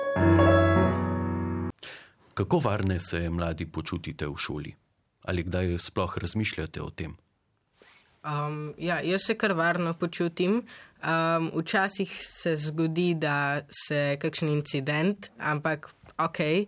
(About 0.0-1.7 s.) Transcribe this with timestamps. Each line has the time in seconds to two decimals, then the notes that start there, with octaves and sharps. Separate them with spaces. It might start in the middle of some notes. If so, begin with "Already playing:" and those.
Already playing: C#5
0.16 F#2 E3
0.39 C#5
0.46 E5
0.76 E2 B2 F#3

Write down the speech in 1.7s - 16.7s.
Kako varne se mladi počutite v šoli? Ali kdaj sploh razmišljate o tem? Um, ja, jaz se kar varno počutim. Um, včasih se zgodi, da se kakšen incident, ampak ok,